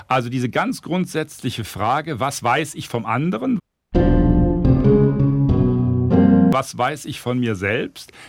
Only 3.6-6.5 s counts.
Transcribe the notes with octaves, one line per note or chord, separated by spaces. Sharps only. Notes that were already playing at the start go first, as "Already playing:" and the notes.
D#1 B1 F3 D4
D2 C3
C#3 G#3
C#3
F#2 B2
F3 G3 A#3 C4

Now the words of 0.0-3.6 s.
Also diese ganz grundsätzliche Frage, was weiß ich vom anderen?